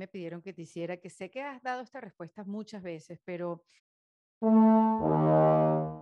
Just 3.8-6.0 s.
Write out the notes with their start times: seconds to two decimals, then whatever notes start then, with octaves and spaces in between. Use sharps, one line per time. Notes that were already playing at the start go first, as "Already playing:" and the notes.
4.43 A3
5.01 D#2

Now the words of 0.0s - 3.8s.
me pidieron que te hiciera, que sé que has dado esta respuesta muchas veces, pero